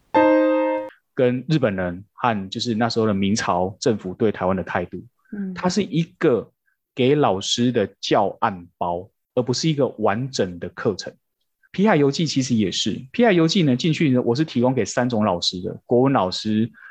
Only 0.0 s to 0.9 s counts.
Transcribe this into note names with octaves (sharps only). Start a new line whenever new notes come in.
D#4 C5 A5